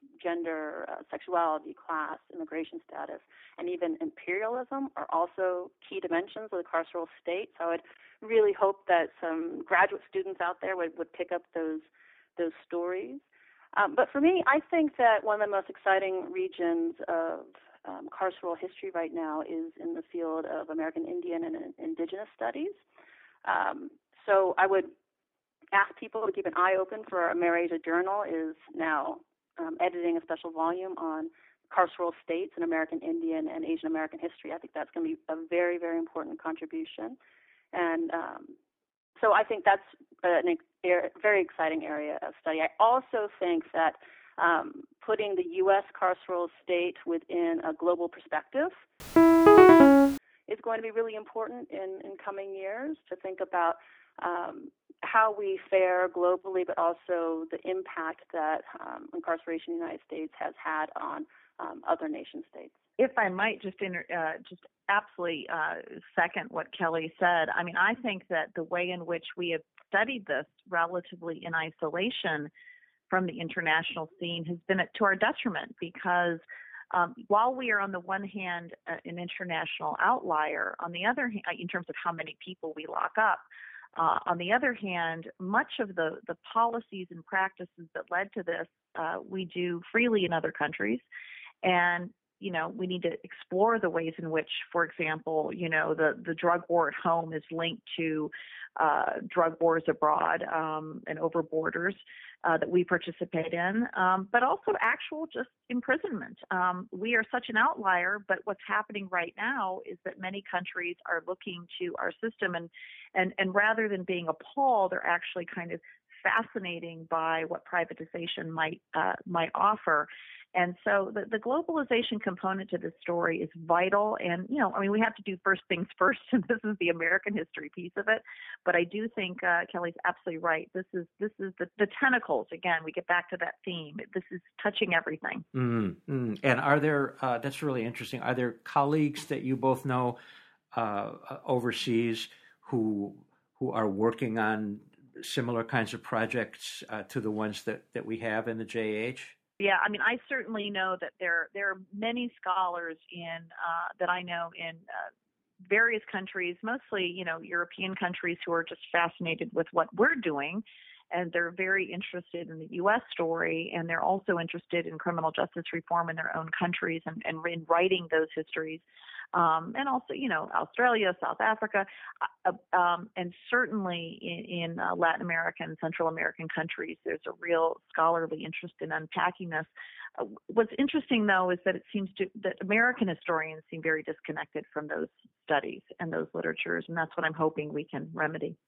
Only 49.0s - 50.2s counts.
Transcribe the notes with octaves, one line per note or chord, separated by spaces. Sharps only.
E4
G#4
F#4
E4
C#4